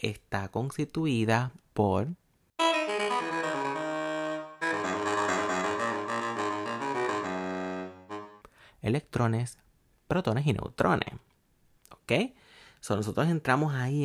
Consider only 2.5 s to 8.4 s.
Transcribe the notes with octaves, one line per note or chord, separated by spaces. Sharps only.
E4
D#4
G#3
G#3
B3
E3
E3
D#3
C#3
C#3
D#3
E3
G#2
F#2
G#2
G#2
G#2
F#2
G#2
F#2
G#2
A#2
G#2
A#2
A#2
G#2
G#2
A#2
C#3
B2
G#2
F#2
G#2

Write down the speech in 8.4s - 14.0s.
electrones, protones y neutrones. ¿Ok? nosotros entramos ahí